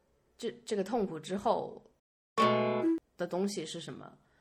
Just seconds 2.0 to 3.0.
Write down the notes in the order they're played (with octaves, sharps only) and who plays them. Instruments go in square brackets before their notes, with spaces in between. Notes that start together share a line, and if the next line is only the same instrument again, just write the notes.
[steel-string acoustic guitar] B2 G#3 A3 [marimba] C#6
[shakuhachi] E4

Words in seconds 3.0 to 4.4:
的东西是什么，